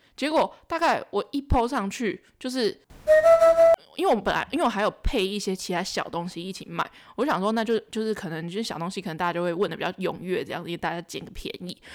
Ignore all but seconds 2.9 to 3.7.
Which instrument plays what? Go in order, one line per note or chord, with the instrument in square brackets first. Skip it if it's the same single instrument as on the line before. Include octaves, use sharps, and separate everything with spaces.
[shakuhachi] D#5
E5
E5
E5